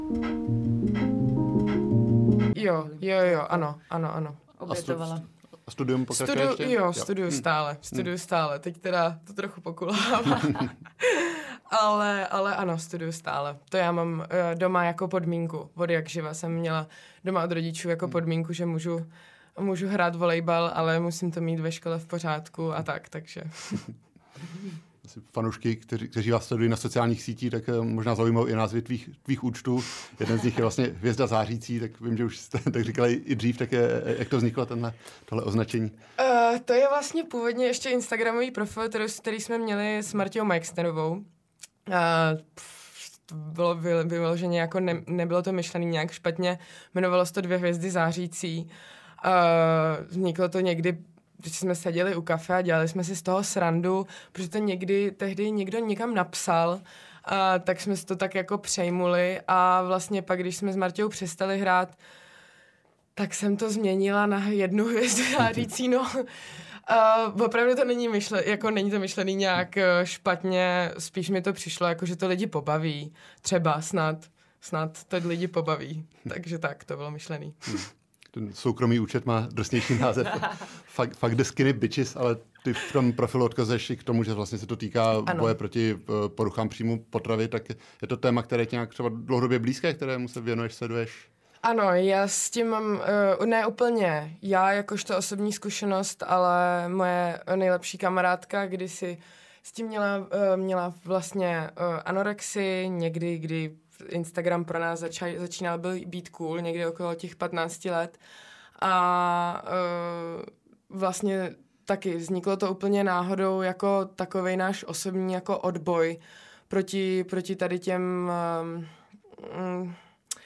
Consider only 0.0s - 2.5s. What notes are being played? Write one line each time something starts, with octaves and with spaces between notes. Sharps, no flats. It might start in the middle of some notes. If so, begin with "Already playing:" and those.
Already playing: D#4
A#3
D#4
A#2
A#2
G#3
C4
C3
D#4
G#3
F4
A#2
A#2
G#3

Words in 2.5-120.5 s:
Jo, jo, jo, ano, ano, ano. Obětovala. A studium pokračuje Studu, ještě? Jo, studiu hmm. stále, studiu hmm. stále. Teď teda to trochu pokulává. ale, ale ano, studiu stále. To já mám uh, doma jako podmínku. Od jak živa jsem měla doma od rodičů jako hmm. podmínku, že můžu, můžu hrát volejbal, ale musím to mít ve škole v pořádku a tak, takže... asi fanoušky, kteří, kteří vás sledují na sociálních sítích, tak eh, možná zaujímají i názvy tvých, tvých účtů. Jeden z nich je vlastně Hvězda zářící, tak vím, že už jste tak říkali i dřív, tak je, jak to vzniklo, tenhle, tohle označení? Uh, to je vlastně původně ještě Instagramový profil, který, který jsme měli s Martiou Majksterovou. Uh, bylo vyloženě jako ne, nebylo to myšlené nějak špatně, jmenovalo se to Dvě hvězdy zářící. Uh, vzniklo to někdy když jsme seděli u kafe a dělali jsme si z toho srandu, protože to někdy tehdy někdo někam napsal, a tak jsme si to tak jako přejmuli a vlastně pak, když jsme s Martěou přestali hrát, tak jsem to změnila na jednu hvězdu řící, no, Uh, opravdu to není myšle, jako není to myšlený nějak eh, špatně, spíš mi to přišlo, jako že to lidi pobaví. Třeba snad, snad to lidi pobaví. Takže tak, to bylo myšlený. Ten soukromý účet má drsnější název. Fakt, fakt the skinny bitches, ale ty v tom profilu odkazuješ i k tomu, že vlastně se to týká ano. boje proti eh, poruchám příjmu potravy, tak je to téma, které ti nějak třeba dlouhodobě blízké, kterému se věnuješ, sleduješ? Ano, já s tím mám, uh, ne úplně já jakožto osobní zkušenost, ale moje nejlepší kamarádka kdysi s tím měla, uh, měla vlastně uh, anorexii, někdy, kdy Instagram pro nás začal, začínal být cool, někdy okolo těch 15 let. A uh, vlastně taky vzniklo to úplně náhodou jako takový náš osobní jako odboj proti, proti tady těm um,